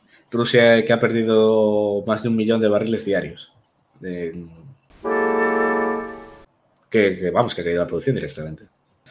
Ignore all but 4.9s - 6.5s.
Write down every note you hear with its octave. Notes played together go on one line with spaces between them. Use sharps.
F#3 G#3 A#3 E4 G4 A4